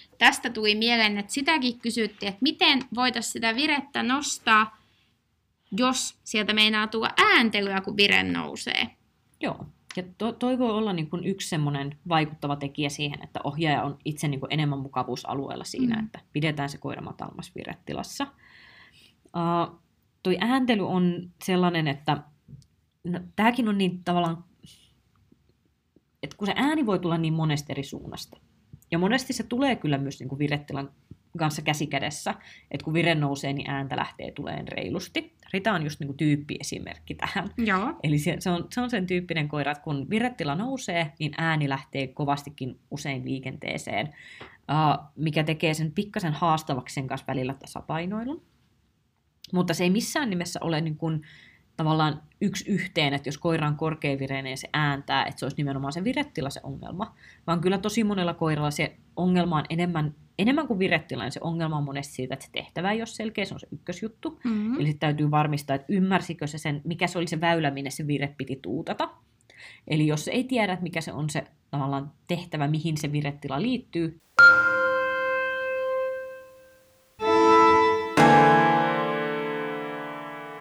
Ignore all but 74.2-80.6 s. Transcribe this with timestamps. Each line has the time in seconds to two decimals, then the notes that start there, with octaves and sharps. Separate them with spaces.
74.39 C5 F6
77.23 E4 A4
78.17 D3 E3 A#3 C5 G#5